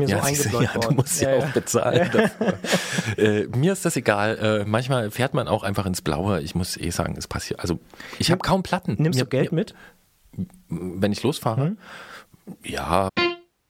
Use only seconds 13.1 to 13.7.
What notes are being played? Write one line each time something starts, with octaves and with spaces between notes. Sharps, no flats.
F4